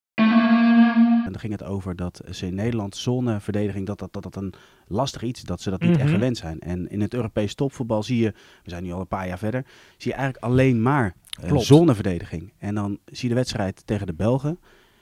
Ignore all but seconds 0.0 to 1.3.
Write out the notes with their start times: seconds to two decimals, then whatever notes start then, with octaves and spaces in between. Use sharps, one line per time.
0.19 A3
0.31 A#3